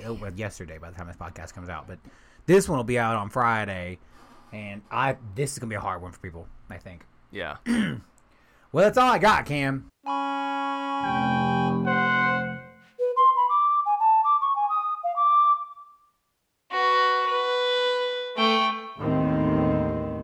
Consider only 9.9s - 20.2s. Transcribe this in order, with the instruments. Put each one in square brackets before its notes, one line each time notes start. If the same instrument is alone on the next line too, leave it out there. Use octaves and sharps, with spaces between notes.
[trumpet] C#4 [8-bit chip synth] G#5 B5 C#6
[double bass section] F1 [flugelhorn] G5
[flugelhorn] C5 [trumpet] F#5
[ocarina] B4
C6
B5
D6
G#5
A5
D6
C#6
G#5
D#6
F5
D6
[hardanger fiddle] F#4 B4
B4
A3 G5
[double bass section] A1 D#2 D#3 A3 B3 C4